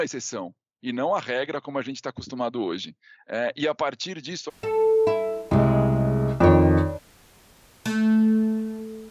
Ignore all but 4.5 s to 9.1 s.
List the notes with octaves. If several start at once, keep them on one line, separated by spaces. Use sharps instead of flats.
A4
E4
C2 C#3 G#3
F2 D#3 D4 C#5
A3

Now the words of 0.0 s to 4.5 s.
exceção, e não a regra como a gente está acostumado hoje. É, e a partir disso,